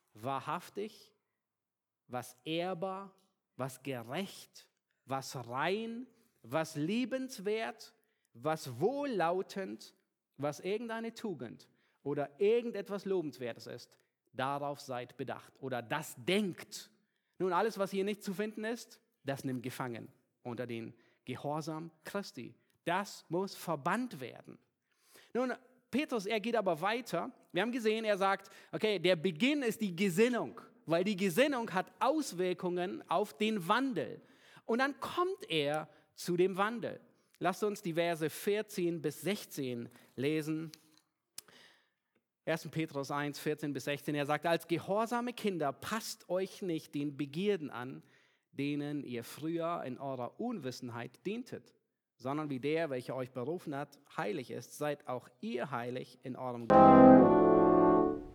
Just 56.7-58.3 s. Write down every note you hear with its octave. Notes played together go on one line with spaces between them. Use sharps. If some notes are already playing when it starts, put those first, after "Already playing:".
Already playing: G2 E3 G#3 C4
A2 F3 A3 D4 F#4